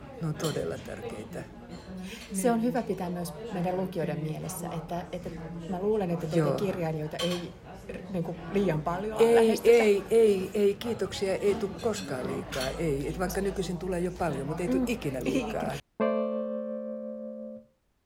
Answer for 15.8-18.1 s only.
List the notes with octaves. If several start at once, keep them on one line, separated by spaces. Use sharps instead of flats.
A3 C5 D5